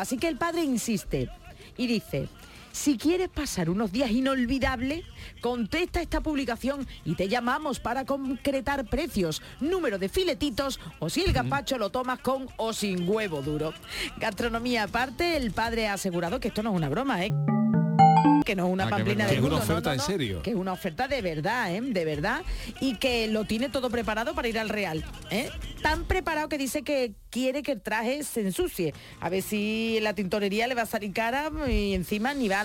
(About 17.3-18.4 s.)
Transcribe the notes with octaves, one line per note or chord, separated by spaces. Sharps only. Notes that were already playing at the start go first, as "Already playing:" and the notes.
Already playing: D3
A3
E3
E3 G5
A5
D4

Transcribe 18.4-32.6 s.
que no es una Ah, pamplina de Que es una no, oferta no, en serio. Que es una oferta de verdad, ¿eh? de verdad, y que lo tiene todo preparado para ir al Real. ¿eh? Tan preparado que dice que quiere que el traje se ensucie. A ver si la tintorería le va a salir cara y encima ni va a